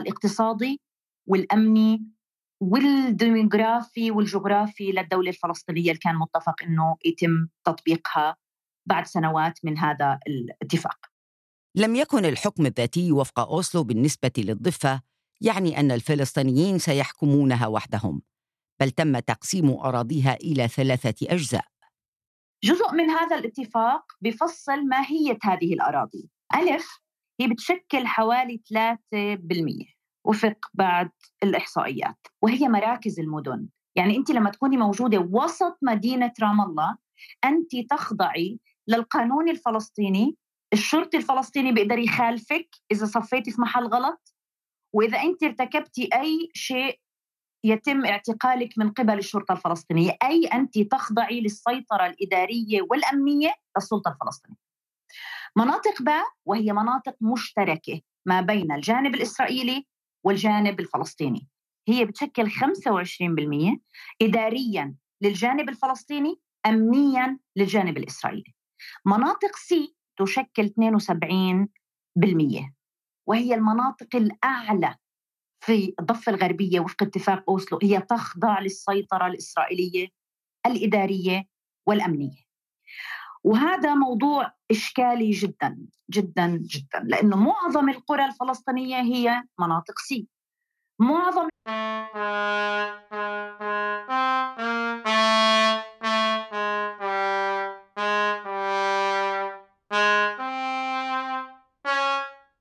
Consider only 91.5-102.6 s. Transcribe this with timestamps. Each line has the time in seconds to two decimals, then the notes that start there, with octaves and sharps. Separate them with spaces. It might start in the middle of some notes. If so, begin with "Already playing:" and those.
91.67 A3
92.15 G#3
93.12 G#3
93.61 G#3
94.09 C4
94.58 A#3
95.06 A3
96.03 A3
96.52 G#3
97.00 G3
97.97 G#3
98.46 G3
99.92 G#3
100.40 C4
101.86 C#4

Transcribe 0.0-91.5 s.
الاقتصادي والأمني والديموغرافي والجغرافي للدولة الفلسطينية اللي كان متفق أنه يتم تطبيقها بعد سنوات من هذا الاتفاق. لم يكن الحكم الذاتي وفق أوسلو بالنسبة للضفة يعني أن الفلسطينيين سيحكمونها وحدهم بل تم تقسيم أراضيها إلى ثلاثة أجزاء. جزء من هذا الاتفاق بفصل ماهية هذه الأراضي. ألف هي بتشكل حوالي 3% وفق بعد الإحصائيات وهي مراكز المدن. يعني أنت لما تكوني موجودة وسط مدينة رام الله أنت تخضعي للقانون الفلسطيني. الشرطي الفلسطيني بيقدر يخالفك إذا صفيتي في محل غلط وإذا أنت ارتكبتي أي شيء يتم اعتقالك من قبل الشرطة الفلسطينية. أي أنت تخضعي للسيطرة الإدارية والأمنية للسلطة الفلسطينية. مناطق باء وهي مناطق مشتركة ما بين الجانب الإسرائيلي والجانب الفلسطيني. هي بتشكل 25% إداريا للجانب الفلسطيني أمنيا للجانب الإسرائيلي. مناطق سي تشكل 72% وهي المناطق الأعلى في الضفة الغربية وفق اتفاق أوسلو هي تخضع للسيطرة الإسرائيلية الإدارية والأمنية. وهذا موضوع إشكالي جدا جدا جدا لأنه معظم القرى الفلسطينية هي مناطق C معظم